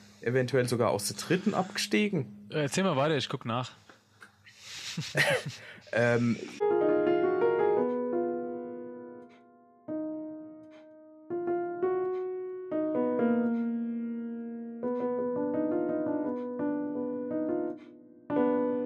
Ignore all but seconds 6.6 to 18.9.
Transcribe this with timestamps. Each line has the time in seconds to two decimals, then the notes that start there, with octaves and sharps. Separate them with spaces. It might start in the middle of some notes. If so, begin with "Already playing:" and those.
Already playing: G#4 A#4
6.71 F4
6.81 D#4
6.89 F4
7.07 F4
7.23 F#4
7.41 A#4
7.59 G#4
7.77 B3
8.13 F4
9.88 D#4
11.30 F4
11.47 F4
11.82 F#4
12.71 D#4
12.95 B3
13.19 A#3
14.83 B3
15.00 B3
15.19 B3
15.36 D4
15.54 D#4
15.71 F4
15.89 D#4
16.06 D4
16.25 B3
16.59 D4
16.95 B3
17.31 D#4
17.49 F4
18.30 D4
18.36 B3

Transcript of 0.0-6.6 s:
eventuell sogar aus der dritten abgestiegen? Äh, Erzähl mal weiter, ich guck nach. Ähm,